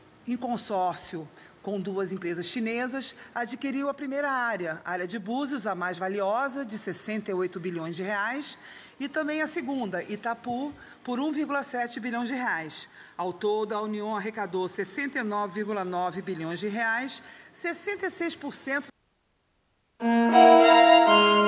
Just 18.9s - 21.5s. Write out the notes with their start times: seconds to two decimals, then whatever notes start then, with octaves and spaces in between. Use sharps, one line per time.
20.01 A#3
20.32 A#3 E4 F#5
20.62 F5 A#5
21.07 G#3 C6 F6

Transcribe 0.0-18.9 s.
em consórcio com duas empresas chinesas, adquiriu a primeira área, a área de Búzios, a mais valiosa, de 68 bilhões de reais, e também a segunda, Itapu, por 1,7 bilhão de reais. Ao todo, a União arrecadou 69,9 bilhões de reais, 66%